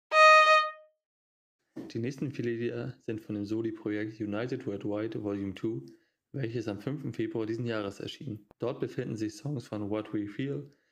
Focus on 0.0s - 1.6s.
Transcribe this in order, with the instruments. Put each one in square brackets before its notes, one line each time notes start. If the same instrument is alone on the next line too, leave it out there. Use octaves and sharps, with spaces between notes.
[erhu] D#5